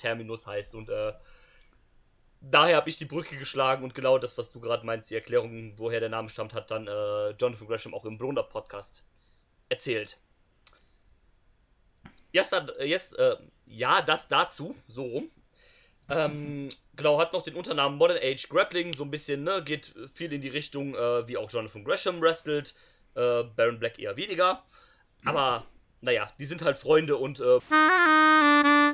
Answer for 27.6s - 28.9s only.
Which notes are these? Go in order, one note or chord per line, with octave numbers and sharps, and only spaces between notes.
D#4
F#4
F4
D#4
D4
D4